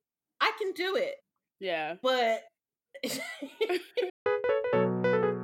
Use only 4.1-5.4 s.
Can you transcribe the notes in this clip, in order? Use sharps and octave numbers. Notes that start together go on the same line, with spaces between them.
G#4 B4
B4
A4 C#5
B4
B2 F#3 A4 C#5
B4
A4
G#4 B4